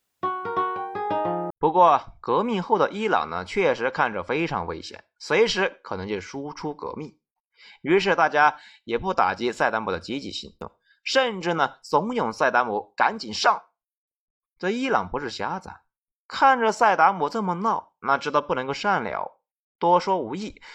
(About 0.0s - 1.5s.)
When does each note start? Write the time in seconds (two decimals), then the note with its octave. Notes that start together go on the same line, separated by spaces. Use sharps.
0.23 F#4
0.45 A#4
0.56 F#4
0.76 G5
0.95 G#4
1.10 D#4
1.25 F3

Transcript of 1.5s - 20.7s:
不过革命后的伊朗呢，确实看着非常危险，随时可能就输出革命。于是大家也不打击塞达姆的积极行动，甚至呢怂恿塞达姆赶紧上。这伊朗不是瞎子，看着塞达姆这么闹，那知道不能够善了，多说无益。